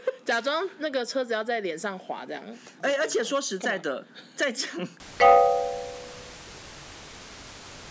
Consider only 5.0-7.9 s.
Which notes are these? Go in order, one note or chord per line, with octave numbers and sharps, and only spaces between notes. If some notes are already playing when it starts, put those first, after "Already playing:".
B4 C#5 F5 G5 D#6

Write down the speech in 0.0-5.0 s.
假装那个车子要在脸上滑这样。哎、欸，而且说实在的，在讲，